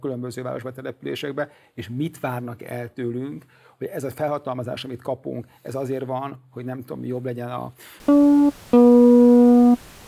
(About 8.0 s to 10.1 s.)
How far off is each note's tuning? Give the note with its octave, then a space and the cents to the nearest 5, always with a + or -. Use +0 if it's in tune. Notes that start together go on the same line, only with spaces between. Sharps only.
D4 -35
B3 -35